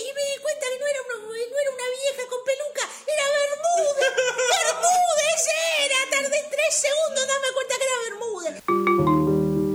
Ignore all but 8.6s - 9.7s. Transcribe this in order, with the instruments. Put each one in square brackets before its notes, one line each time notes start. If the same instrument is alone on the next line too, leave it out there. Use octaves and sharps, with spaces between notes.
[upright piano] G3 [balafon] F4
[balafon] F4
[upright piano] D#2
[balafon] D#4
[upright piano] G3
D#3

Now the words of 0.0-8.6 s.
Y me di cuenta que no era una, no era una vieja con peluca, era Bermúdez. ¡Bermúdez era! Tardé tres segundos en darme cuenta que era Bermúdez.